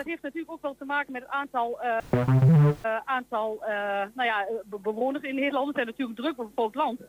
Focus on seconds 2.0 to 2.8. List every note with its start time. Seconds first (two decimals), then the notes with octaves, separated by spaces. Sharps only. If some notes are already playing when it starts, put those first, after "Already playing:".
2.13 B2
2.28 C3
2.42 C3
2.48 E3
2.55 D3